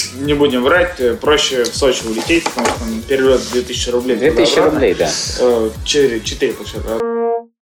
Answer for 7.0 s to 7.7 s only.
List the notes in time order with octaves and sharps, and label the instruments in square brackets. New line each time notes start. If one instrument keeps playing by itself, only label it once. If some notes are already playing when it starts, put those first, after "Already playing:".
Already playing: [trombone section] A#3